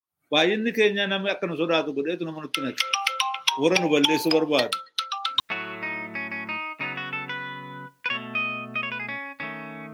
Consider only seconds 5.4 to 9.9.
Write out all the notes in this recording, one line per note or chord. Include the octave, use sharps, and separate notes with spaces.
A2 F#3 A3 F#4
D#4
C#4
C#4
D#4
C#3 F#3 B3 D#4
F#4
A4
B4
B4
B2 A3 C#5
D#5
D#5
C#5
B4
G#4
C#4
D#3 A3 C#4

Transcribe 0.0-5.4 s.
Baay'inni keenya namni akka nu sodaatu godheetu nama nutti naqe. Warra nu balleessuu barbaadu.